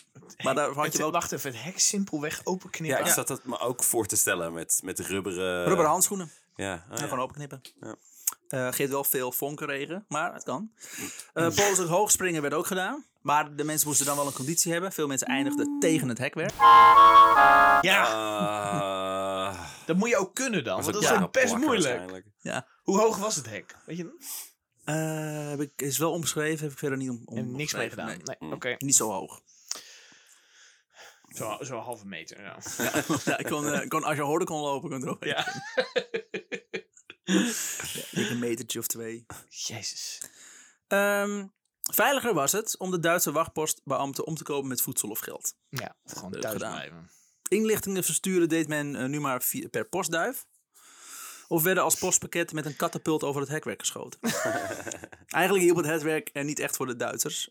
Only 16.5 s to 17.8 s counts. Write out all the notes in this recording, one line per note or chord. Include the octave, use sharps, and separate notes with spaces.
E4 A#4 G#5 A5 C6
E4 A#4 C#5 C#6
G#3 C#4 D4 F5 G#5 D#6